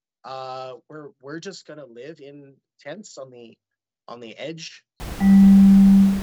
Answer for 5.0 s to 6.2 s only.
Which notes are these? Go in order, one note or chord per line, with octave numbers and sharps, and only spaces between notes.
G3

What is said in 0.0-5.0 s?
Uh, we're we're just going to live in tents on the on the edge